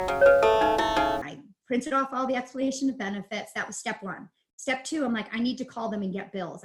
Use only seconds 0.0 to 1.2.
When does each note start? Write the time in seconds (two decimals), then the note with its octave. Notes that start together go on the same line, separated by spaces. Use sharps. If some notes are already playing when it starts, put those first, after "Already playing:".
Already playing: F#3
0.08 C#3
0.21 C#5
0.26 C#3 B4
0.43 A3 A4
0.61 C#3 D#4
0.78 A3 E4
0.96 C#3 D#4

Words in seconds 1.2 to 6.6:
I printed off all the explanation of benefits. That was step one. Step two, I'm like, I need to call them and get bills.